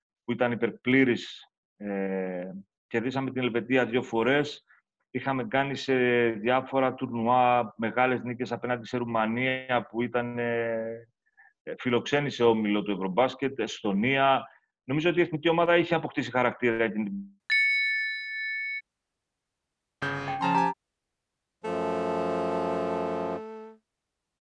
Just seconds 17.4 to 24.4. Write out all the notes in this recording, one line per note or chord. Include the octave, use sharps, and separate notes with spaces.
A6 C#7
G1 C#3 G6
G5
C#3 F3 C#4 A5 A#5 C6
G4 G#5 A#5
F#2 F3 A3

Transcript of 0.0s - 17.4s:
που ήταν υπερπλήρης. Ε, κερδίσαμε την Ελβετία δύο φορές. Είχαμε κάνει σε διάφορα τουρνουά μεγάλες νίκες απέναντι σε Ρουμανία που ήταν ε, φιλοξένησε όμιλο του Ευρωμπάσκετ, Εστονία, Νομίζω ότι η εθνική ομάδα είχε αποκτήσει χαρακτήρα εκείνη την